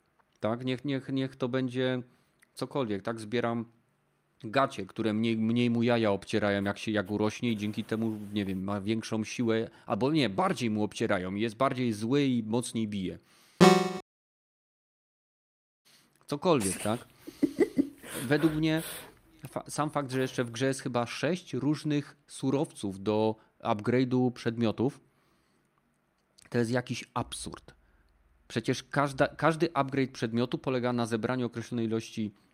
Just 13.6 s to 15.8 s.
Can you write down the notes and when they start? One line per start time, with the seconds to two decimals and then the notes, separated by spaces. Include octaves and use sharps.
13.61 F3 G3 F#4